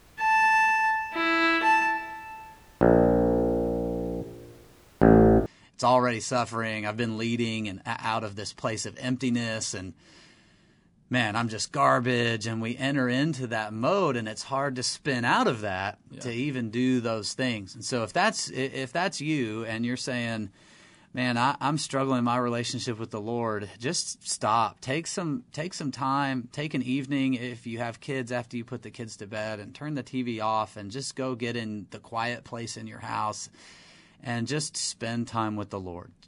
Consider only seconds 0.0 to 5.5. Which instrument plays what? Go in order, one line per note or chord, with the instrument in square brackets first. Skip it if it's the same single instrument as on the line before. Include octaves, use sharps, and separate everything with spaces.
[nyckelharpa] A5
E4
A5
[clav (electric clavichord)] A#1
A1